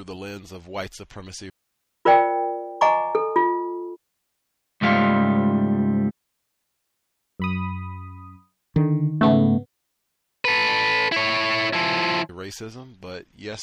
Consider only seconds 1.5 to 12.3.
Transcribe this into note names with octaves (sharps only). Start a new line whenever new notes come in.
F4 A#4 C5 D5 G5
D#5 F#5 G#5 A#5 C#6 D6
A4
F4
C#2 G#2 F3 G3 A3 F5
F#2 B5 D#6
D3 D#3
G#2 C#3 A3 B3
A4 B4
E4 C#5
F3 E4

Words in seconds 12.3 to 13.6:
racism, but yes,